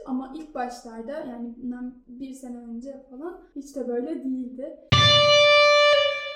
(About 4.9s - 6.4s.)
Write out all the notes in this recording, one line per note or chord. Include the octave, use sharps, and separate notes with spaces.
D5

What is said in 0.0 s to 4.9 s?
Ama ilk başlarda yani bundan bir sene önce falan hiç de böyle değildi.